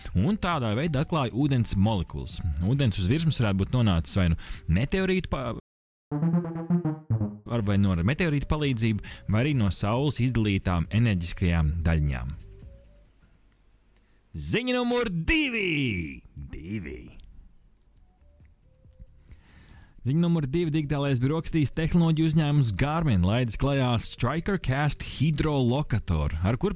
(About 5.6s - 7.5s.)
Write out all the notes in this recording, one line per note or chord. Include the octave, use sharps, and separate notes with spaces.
D3
E3
F3
E3
E3
F3
D#3
A2
G#2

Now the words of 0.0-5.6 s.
un tādā veidā atklāja ūdens molekulas. Ūdens uz virsmas varētu būt nonācis vai nu meteorīta,